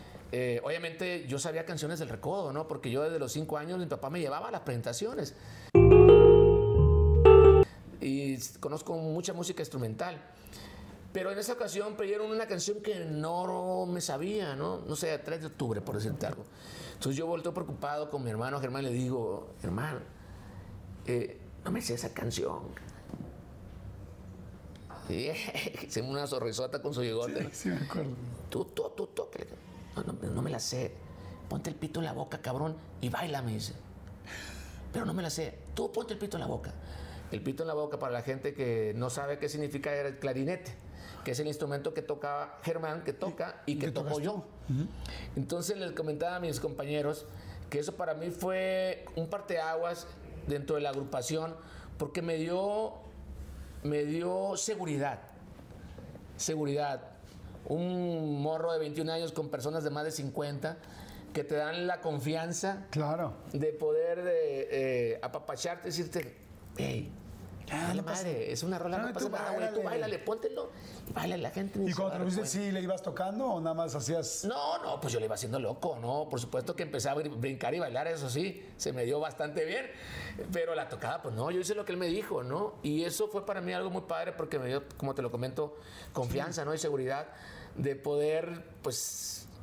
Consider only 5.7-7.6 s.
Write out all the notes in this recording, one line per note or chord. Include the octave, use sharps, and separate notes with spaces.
B1 A2 E3 F4 G4
F#4 G#4
G#4 A#4
D#2 D3
G4 A4
G4